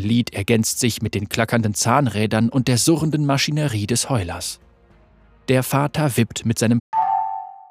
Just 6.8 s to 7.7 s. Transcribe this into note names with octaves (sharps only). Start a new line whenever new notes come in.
F#5 G5 A5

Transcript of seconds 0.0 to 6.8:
Lied ergänzt sich mit den klackernden Zahnrädern und der surrenden Maschinerie des Heulers. Der Vater wippt mit seinem